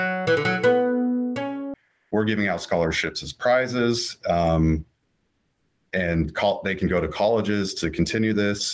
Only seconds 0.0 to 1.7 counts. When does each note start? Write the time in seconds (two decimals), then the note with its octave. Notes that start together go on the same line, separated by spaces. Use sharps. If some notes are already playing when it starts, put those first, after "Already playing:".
Already playing: F#3
0.27 E3
0.37 D3
0.45 F#3
0.64 B3
1.36 C#4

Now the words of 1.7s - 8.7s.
we're giving out scholarships as prizes. Um, and call, they can go to colleges to continue this.